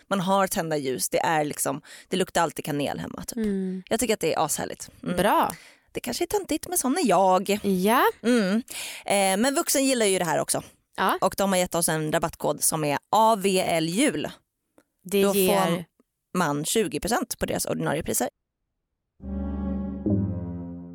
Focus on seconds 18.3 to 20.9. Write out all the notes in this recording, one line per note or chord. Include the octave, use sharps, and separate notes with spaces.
D2 G3 C#4
F2 G#2 G3